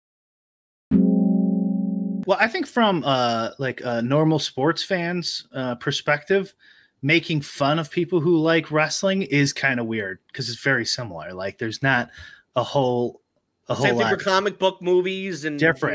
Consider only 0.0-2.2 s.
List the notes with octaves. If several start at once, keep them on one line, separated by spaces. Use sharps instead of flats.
F#3 G#3 C4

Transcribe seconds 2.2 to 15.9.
Well, I think from uh like a normal sports fans uh perspective, making fun of people who like wrestling is kind of weird because it's very similar. Like there's not a whole a Same thing lot. for comic book movies and Different.